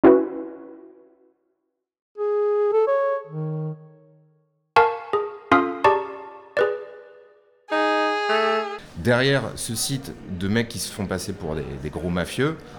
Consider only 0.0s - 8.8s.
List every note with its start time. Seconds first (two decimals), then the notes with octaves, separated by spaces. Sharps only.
0.04 C#4 E4 F#4 B4
2.18 G#4
2.72 A4
2.87 C#5
3.27 D#3
4.76 A#4 F5 G#5 A5 C#6
5.13 G#4
5.52 C#4 F4 A4 F5 D#6 F6
5.84 G4 G#4 D5 A5 A#5 C#6
6.57 G#4 B4 D5
7.72 D#4 G#4
8.29 A3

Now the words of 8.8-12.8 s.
derrière ce site de mecs qui se font passer pour des, gros mafieux,